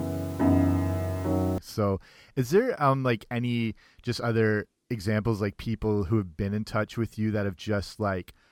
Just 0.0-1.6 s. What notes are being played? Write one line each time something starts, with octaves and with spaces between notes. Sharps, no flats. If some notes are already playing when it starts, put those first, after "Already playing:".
Already playing: F#2 C#3 E3 B3
F#2 C#3 E3 B3 D#4
F#2 D#3 F#3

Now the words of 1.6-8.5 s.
So, is there um like any just other examples like people who have been in touch with you that have just like